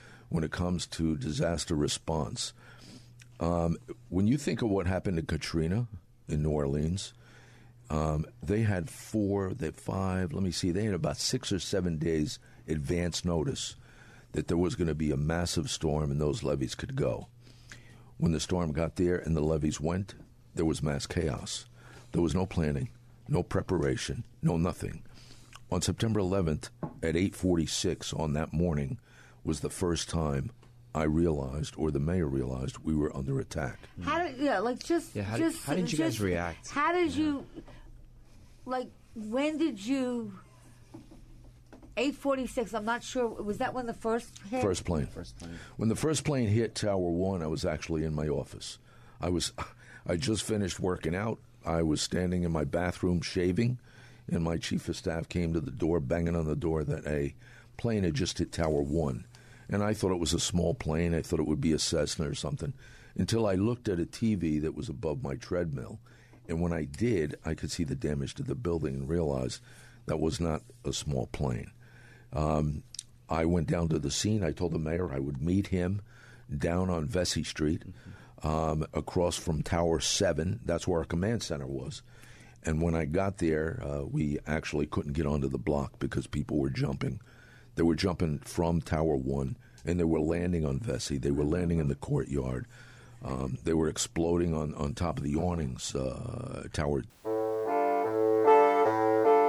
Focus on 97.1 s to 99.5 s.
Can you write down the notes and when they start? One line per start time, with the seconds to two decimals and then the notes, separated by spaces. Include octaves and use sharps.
97.25 A2
97.64 G3 D4 F4 A4
98.05 A2
98.44 G3 D4 F4 A4
98.85 A2
99.25 G3 D4 F4 A4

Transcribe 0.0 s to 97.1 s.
when it comes to disaster response. Um, when you think of what happened to Katrina in New Orleans, um, they had four, they had five, let me see, they had about six or seven days advance notice that there was going to be a massive storm and those levees could go. When the storm got there and the levees went, there was mass chaos. There was no planning, no preparation, no nothing. On September 11th at 8:46 on that morning was the first time I realized, or the mayor realized, we were under attack. How did yeah, like just Yeah, how did- just how did you guys react? How did you like when did you eight forty six, I'm not sure was that when the first hit? First plane. First plane. When the first plane hit Tower One, I was actually in my office. I was, I just finished working out. I was standing in my bathroom shaving, and my chief of staff came to the door, banging on the door that a plane had just hit Tower One, and I thought it was a small plane. I thought it would be a Cessna or something, until I looked at a TV that was above my treadmill, and when I did, I could see the damage to the building and realized that was not a small plane. Um, I went down to the scene. I told the mayor I would meet him down on Vesey Street, um, across from Tower 7. That's where our command center was. And when I got there, uh, we actually couldn't get onto the block because people were jumping. They were jumping from Tower 1, and they were landing on Vesey. They were landing in the courtyard. Um, they were exploding on, on top of the awnings, uh, Tower